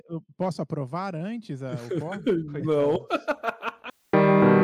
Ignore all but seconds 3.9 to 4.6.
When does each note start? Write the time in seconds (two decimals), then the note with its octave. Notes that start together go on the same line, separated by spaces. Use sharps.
4.13 D#3 G3
4.42 B2 D#3